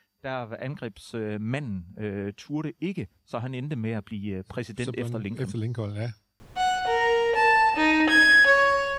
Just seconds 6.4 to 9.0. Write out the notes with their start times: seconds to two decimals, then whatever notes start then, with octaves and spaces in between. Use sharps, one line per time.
6.56 F#5
6.87 A#4
7.34 A5
7.75 D#4
8.08 G#6
8.46 C#5